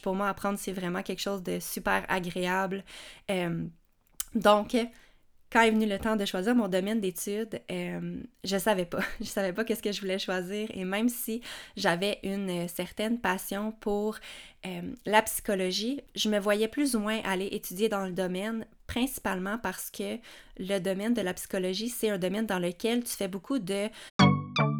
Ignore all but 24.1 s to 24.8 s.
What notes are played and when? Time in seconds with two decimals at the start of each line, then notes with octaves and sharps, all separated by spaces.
24.19 G2 D3 G3 B3 C#6
24.56 D3 A3 D6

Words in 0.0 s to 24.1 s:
Pour moi, apprendre, c'est vraiment quelque chose de super agréable. Euh, donc, quand est venu le temps de choisir mon domaine d'études, euh, je savais pas. Je savais pas qu'est-ce que je voulais choisir. Et même si j'avais une certaine passion pour euh, la psychologie, je me voyais plus ou moins aller étudier dans le domaine, principalement parce que le domaine de la psychologie, c'est un domaine dans lequel tu fais beaucoup de